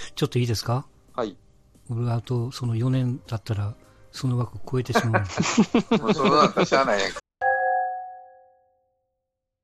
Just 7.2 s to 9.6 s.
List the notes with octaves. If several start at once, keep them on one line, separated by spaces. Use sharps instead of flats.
C5 F#5 G5 G#6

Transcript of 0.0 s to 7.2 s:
ちょっといいですか？はい、俺があとその4年だったら、その枠超えてしまうんで もうそれだったらしゃあないやんか。